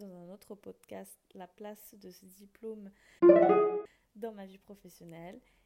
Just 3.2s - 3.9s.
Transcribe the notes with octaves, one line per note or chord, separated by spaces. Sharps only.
F4
D5
E5
F#5
G#4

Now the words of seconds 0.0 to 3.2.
dans un autre podcast la place de ce diplôme